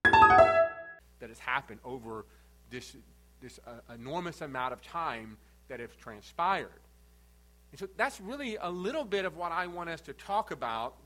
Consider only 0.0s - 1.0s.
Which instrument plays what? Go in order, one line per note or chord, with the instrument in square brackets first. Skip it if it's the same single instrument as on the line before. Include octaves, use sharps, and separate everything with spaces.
[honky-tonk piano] G#6
A5
D#6
F#5
E5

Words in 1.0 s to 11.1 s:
that has happened over this, this uh, enormous amount of time that has transpired. And so that's really a little bit of what I want us to talk about